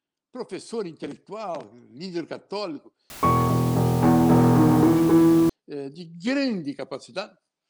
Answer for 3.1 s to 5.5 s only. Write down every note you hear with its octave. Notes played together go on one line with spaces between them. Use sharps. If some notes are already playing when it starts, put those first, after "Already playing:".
E1 C#6
E1
E1
E2
E1
D#3
E3
E3